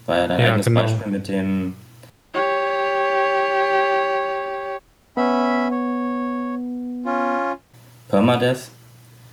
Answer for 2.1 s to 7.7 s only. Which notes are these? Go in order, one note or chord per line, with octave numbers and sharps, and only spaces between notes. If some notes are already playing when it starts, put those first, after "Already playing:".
G4 C#5
B3 C#4 E5 B5
C#5
C#4 F4